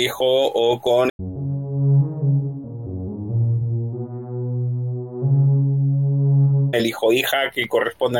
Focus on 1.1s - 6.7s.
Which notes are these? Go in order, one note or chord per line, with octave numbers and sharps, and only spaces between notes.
F#2
C#3
D#3
C#3
C#3
A#2
F#2
G#2
A#2
A#2
B2
C#3
C#3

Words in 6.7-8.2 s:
el hijo hija que corresponda